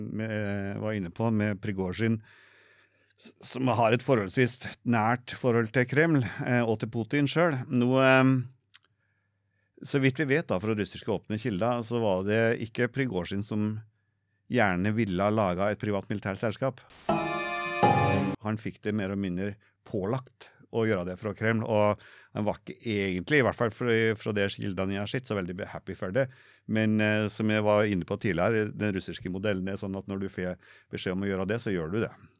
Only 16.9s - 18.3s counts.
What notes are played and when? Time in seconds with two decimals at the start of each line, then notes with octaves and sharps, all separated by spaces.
17.09 G#3 E4 F4 D5 D#6
17.83 A#1 G2 C#3 C4 G#4